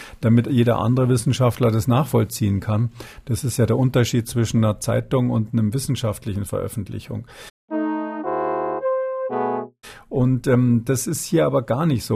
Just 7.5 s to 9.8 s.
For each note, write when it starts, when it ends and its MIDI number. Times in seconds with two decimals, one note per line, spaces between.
7.71 8.21 57
7.71 8.21 63
8.24 8.76 39
8.24 8.76 64
8.24 8.76 66
8.24 8.76 68
8.24 8.76 72
8.80 9.29 72
9.29 9.61 47
9.29 9.61 57
9.29 9.61 59
9.29 9.61 68